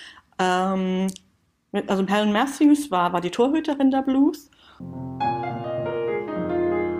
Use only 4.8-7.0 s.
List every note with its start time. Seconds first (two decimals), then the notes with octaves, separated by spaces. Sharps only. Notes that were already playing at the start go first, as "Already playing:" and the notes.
Already playing: F2 C3
4.93 C3
5.20 A#2 G#5
5.43 F5
5.50 A#2
5.64 D#5
5.78 A#2
5.86 A#4
6.07 G#3 G#4
6.28 D#4
6.35 F2
6.49 F4
6.65 G#3
6.72 G#4